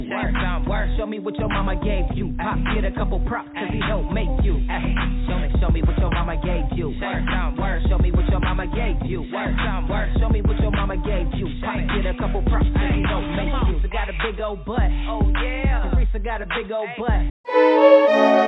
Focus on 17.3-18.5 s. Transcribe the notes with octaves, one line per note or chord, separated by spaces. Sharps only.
D#4 A4 B4
C#5
A3 C#4 F#4 D#5